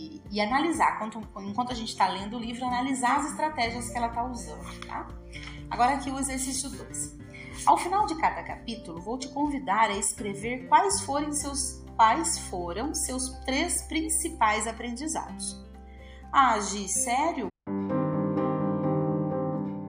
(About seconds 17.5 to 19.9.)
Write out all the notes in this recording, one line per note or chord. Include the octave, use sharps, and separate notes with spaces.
G2
D#3 C4 G4
G2
D#3 C4 G4
G2
D#3 C4 G4
G2
D#3 C4 G4
G2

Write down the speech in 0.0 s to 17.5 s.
e analisar, enquanto, a gente está lendo o livro, analisar as estratégias que ela está usando, tá? Agora aqui o exercício 2. Ao final de cada capítulo, vou te convidar a escrever quais foram seus, quais foram seus três principais aprendizados. Ah, Gi, sério?